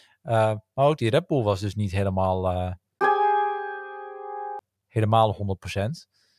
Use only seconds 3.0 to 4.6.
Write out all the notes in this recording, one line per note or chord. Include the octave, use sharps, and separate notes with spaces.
G4 G#4 C5 G#5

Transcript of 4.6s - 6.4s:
helemaal 100%.